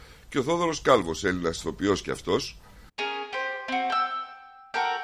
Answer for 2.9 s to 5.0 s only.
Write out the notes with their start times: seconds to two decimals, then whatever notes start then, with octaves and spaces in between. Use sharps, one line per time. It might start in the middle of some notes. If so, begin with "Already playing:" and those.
2.98 C#4 G#4 A#4
3.33 G4 C5
3.68 C4 F#4
3.90 G5 E6
4.74 F#4 A4 A#4 G5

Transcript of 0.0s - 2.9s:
και ο Θόδωρος Κάλβος, Έλληνας ηθοποιός και αυτός.